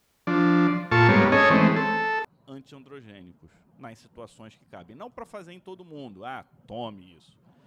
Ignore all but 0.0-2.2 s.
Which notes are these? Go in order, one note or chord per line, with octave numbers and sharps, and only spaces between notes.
F3 D4
A#2 F4 A4 A5 C#6
G#2 G3 A#3 B3 C#5
C#4 G#4 A4 C#5 D#5
E3 G#3 A3 C4
A4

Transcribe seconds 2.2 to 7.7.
antiandrogênicos nas situações que cabem. Não para fazer em todo mundo, ah, tome isso.